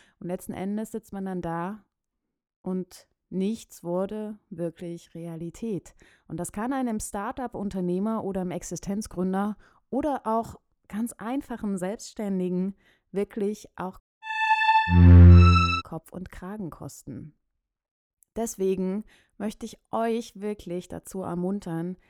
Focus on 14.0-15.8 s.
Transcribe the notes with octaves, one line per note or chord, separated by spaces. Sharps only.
A5
F2
E6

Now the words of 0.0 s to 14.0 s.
Und letzten Endes sitzt man dann da und nichts wurde wirklich Realität. Und das kann einem Startup-Unternehmer oder einem Existenzgründer oder auch ganz einfachen Selbstständigen wirklich auch